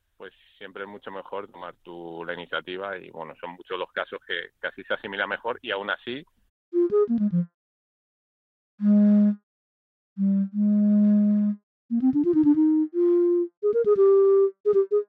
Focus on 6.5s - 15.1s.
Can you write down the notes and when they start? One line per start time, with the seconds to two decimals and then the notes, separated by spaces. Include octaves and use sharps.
6.74 F4
6.91 G#4
7.09 A#3
7.19 G#3
7.32 F3
8.81 G#3
10.18 G3
10.53 G#3
11.91 A#3
12.02 C4
12.14 D4
12.25 F4
12.34 D#4
12.45 D4
12.55 D#4
12.94 F4
13.63 G#4
13.74 A#4
13.85 G#4
13.97 G4
14.65 G#4
14.74 G4
14.91 G#4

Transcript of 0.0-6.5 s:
pues siempre es mucho mejor tomar tu la iniciativa y bueno, son muchos los casos que casi se asimila mejor y aún así